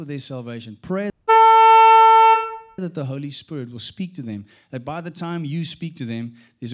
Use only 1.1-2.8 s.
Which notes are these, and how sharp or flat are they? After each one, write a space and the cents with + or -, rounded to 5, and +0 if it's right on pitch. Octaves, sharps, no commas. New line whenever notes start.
A4 +30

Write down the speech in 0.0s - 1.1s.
their salvation. Pray